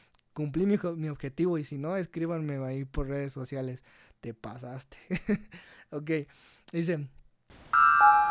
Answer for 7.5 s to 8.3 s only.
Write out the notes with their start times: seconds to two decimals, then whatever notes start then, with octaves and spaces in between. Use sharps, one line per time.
7.73 D6 E6 F6 G6
8.01 G#5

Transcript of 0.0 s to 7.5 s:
cumplí mi, mi, objetivo. Y si no, escríbanme ahí por redes sociales. Te pasaste. ok, dice,